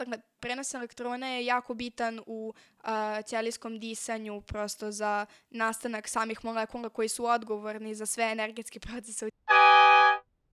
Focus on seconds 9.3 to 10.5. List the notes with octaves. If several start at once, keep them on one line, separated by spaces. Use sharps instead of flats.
G4 B4 D#5 G#5